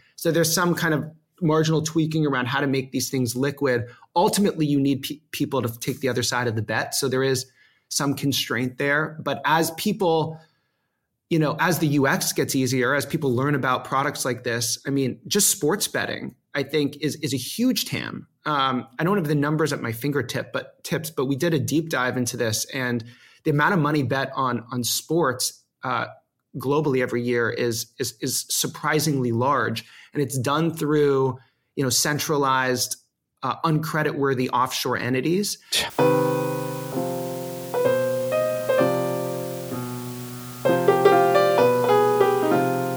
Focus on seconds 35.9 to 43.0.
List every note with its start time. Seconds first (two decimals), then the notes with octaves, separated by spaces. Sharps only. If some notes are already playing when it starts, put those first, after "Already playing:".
35.98 C3 D#3 B4
36.92 C3 F3
37.74 B4
37.85 B2 C5
38.32 D#5
38.69 C5
38.78 C3 F3 D5
39.71 B2
40.65 C3 C5
40.69 F3
40.88 G4
41.05 G4
41.12 F4
41.35 D5
41.58 B2 B4
41.84 B4
41.89 G#4
42.20 G4
42.42 D#4
42.51 C3 F3 F4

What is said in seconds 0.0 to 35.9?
So there's some kind of marginal tweaking around how to make these things liquid. Ultimately, you need pe- people to take the other side of the bet. So there is some constraint there. But as people, you know, as the UX gets easier, as people learn about products like this, I mean, just sports betting, I think, is is a huge TAM. Um, I don't have the numbers at my fingertip, but tips, but we did a deep dive into this, and the amount of money bet on on sports uh, globally every year is, is is surprisingly large, and it's done through you know centralized, uh, uncreditworthy offshore entities.